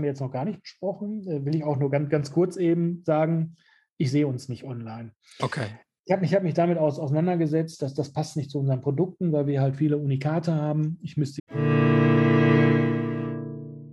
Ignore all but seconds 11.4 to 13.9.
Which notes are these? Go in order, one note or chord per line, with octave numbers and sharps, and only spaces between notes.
A#2 D3 E4